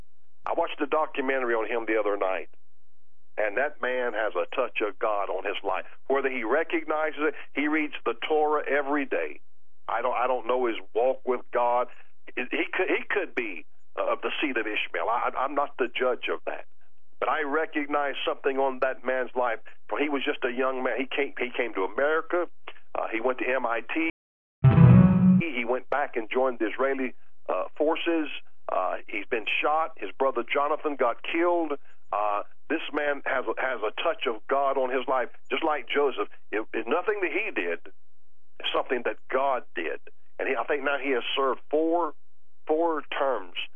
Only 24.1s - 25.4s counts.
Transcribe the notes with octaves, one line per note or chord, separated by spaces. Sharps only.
C3
G2
E3
B2
F#3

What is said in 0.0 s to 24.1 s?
I watched a documentary on him the other night, and that man has a touch of God on his life. Whether he recognizes it, he reads the Torah every day. I don't, I don't know his walk with God. He could, he could be of the seed of Ishmael. I, I'm not the judge of that. But I recognize something on that man's life. For he was just a young man. He came, he came to America. Uh, he went to MIT.